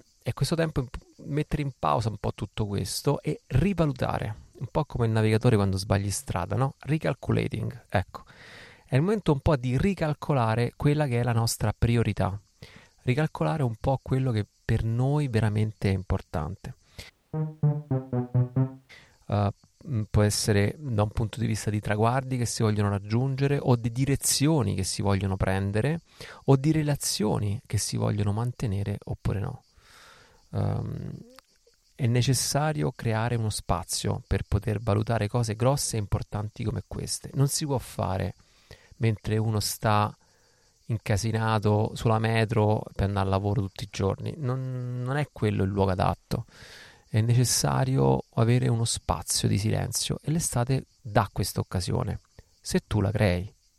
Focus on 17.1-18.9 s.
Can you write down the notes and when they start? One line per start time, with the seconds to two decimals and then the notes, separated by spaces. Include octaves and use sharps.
17.33 D#3
17.63 D3
17.91 C3
18.13 B2
18.34 B2
18.56 C3